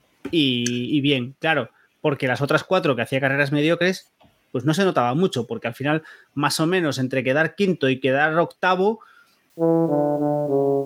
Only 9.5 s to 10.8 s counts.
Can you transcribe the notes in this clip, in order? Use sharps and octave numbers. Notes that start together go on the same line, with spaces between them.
E3
D3
D3
C#3